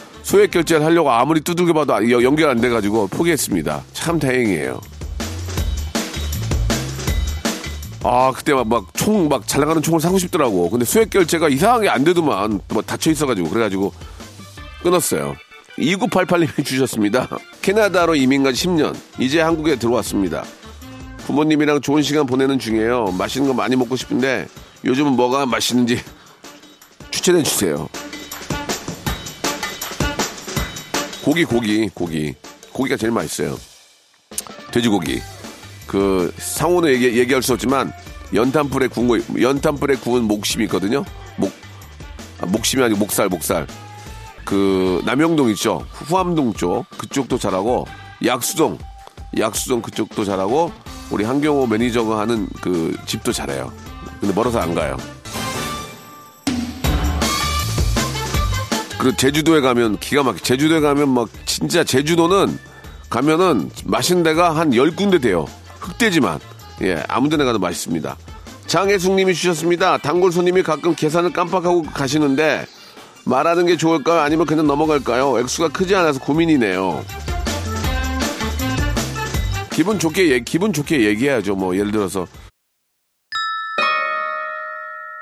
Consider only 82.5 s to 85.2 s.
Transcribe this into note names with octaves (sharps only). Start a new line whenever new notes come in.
E6 A6
D#5 C#6 F6 A#6